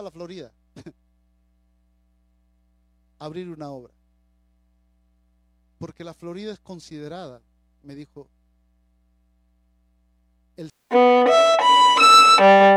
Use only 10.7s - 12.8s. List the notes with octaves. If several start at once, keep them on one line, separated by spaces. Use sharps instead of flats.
B3
E5
B5
E6
G3